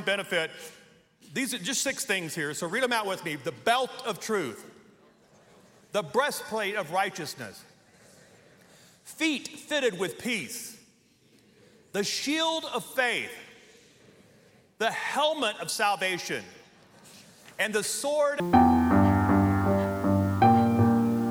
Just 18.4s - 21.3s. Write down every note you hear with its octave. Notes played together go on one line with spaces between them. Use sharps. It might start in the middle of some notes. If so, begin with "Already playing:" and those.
Already playing: F3
E2 G5
G2
G2
G3
G2
A#2 G5
A#2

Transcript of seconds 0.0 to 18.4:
benefit. These are just six things here, so read them out with me. The belt of truth the breastplate of righteousness, feet fitted with peace, the shield of faith, the helmet of salvation, and the sword